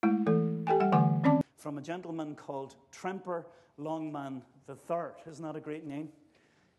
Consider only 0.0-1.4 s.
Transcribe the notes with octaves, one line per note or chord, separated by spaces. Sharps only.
G#3 A3 E4
E3 A3 A4
G4 A4 G5 G#5
G3 F#5
D3 E3 A3 F#5 G#5 D6
D#3 C4 C#4 D5 A5 D6